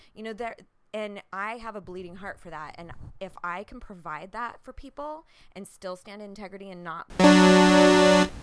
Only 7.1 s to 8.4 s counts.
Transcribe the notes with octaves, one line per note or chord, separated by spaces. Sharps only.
F#3 D4